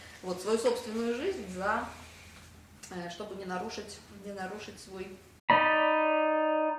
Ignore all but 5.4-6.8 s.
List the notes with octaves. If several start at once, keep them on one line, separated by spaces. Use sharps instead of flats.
D#4 D5 B5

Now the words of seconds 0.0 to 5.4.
Вот свою собственную жизнь за, э, чтобы не нарушить, не нарушить свой